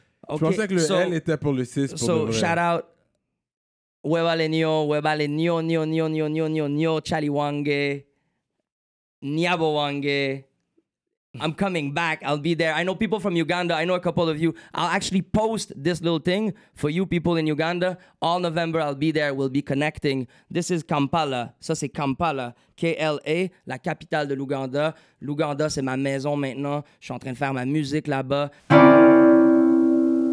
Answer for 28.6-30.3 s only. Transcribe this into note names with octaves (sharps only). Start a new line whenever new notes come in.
C4 C#4 E4 A#4 D5